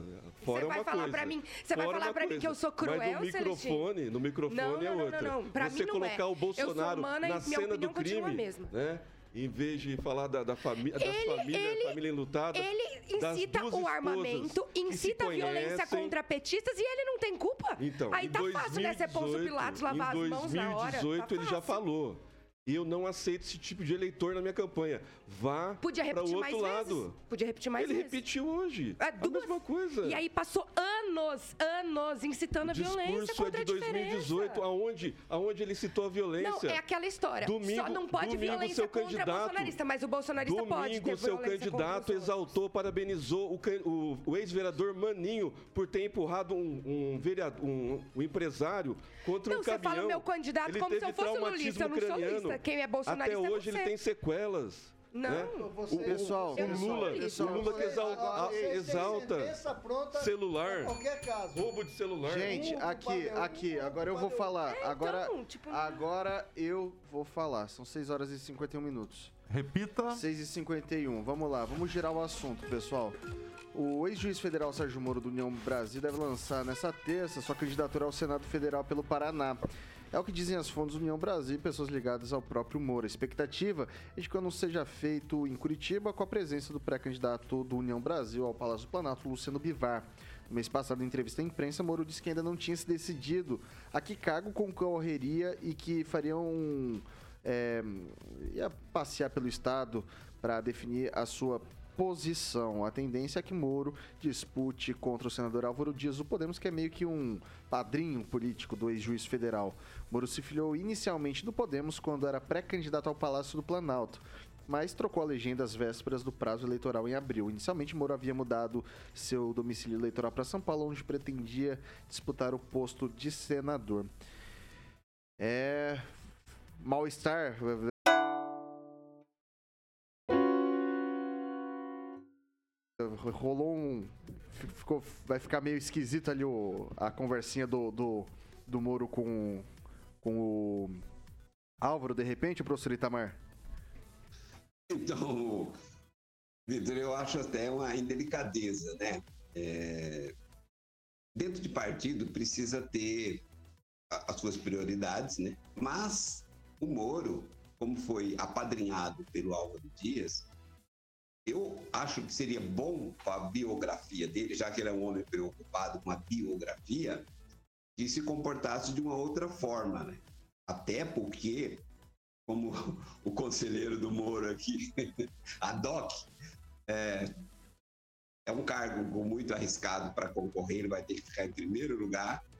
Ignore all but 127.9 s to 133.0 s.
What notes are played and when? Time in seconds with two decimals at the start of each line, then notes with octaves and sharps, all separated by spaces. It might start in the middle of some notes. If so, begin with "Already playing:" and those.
128.06 D3 E4 F#5
130.29 C#4 F4 F#4 B4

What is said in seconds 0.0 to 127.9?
fora Você é vai uma falar coisa. pra mim- você vai Fora falar pra mim coisa. que eu sou cruel, Mas no microfone, no microfone Não, não, é não, outra. não, não. Pra você mim não colocar é. o Bolsonaro humana e na cena do crime, né? Em vez de falar da, da família, das famílias, família enlutada, Ele incita o armamento, incita a violência contra petistas e ele não tem culpa. Então, Aí em tá fácil, né? Ser Pôncio 2018, Pilatos, lavar em as mãos na hora. 2018 tá ele já falou. Eu não aceito esse tipo de eleitor na minha campanha. Vá para o repetir outro mais lado. vezes. Podia repetir mais ele vezes. repetiu hoje. É, A mesma coisa. E aí passou anos anos, incitando a violência discurso é contra de a diferença. 2018, aonde, aonde ele citou a violência. Não, é aquela história. Domingo, Só não pode domingo, violência seu contra candidato, bolsonarista, mas o bolsonarista domingo, pode ter seu contra candidato exaltou, parabenizou o, o- o ex-vereador Maninho por ter empurrado um, um, vereador, um, um empresário contra Não, um você caminhão. fala meu candidato ele como se eu fosse lulista. Eu não sou craniano. Lulista. Quem é bolsonarista Até é hoje você. ele tem sequelas. Não, né? você- o, Pessoal, o, sou Lula, lulista. o Lula que exalta pronta celular, pra qualquer caso. roubo de celular. Gente, aqui, aqui, agora eu vou falar. É, Agora, então, tipo, agora eu vou falar. São 6 horas e 51 minutos. Repita. 6 e 51 vamos lá, vamos girar o assunto, pessoal. O ex-juiz federal Sérgio Moro do União Brasil deve lançar nessa terça sua candidatura ao Senado Federal pelo Paraná. É o que dizem as fontes União Brasil e pessoas ligadas ao próprio Moro. A expectativa é de que o seja feito em Curitiba com a presença do pré-candidato do União Brasil ao Palácio do Planalto, Luciano Bivar. No mês passado, em entrevista à imprensa, Moro disse que ainda não tinha se decidido a que cargo concorreria e que fariam um é, ia passear pelo estado para definir a sua posição. A tendência é que Moro dispute contra o senador Álvaro Dias do Podemos, que é meio que um padrinho político do ex-juiz federal. Moro se filiou inicialmente do Podemos quando era pré-candidato ao Palácio do Planalto. Mas trocou a legenda às vésperas do prazo eleitoral em abril. Inicialmente, Moro havia mudado seu domicílio eleitoral para São Paulo, onde pretendia disputar o posto de senador. É. Mal-estar,